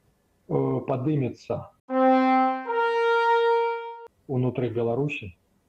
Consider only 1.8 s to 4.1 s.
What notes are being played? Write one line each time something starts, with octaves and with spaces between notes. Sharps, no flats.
C4
A#4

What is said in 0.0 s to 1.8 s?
падымецца